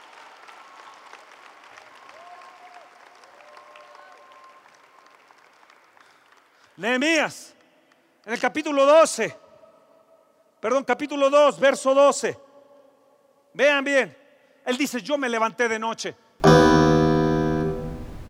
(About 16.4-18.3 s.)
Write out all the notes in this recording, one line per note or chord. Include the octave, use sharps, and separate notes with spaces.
D#2 B3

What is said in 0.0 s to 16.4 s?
Nehemías, en el capítulo 12, perdón, capítulo 2, verso 12. Vean bien. Él dice, yo me levanté de noche.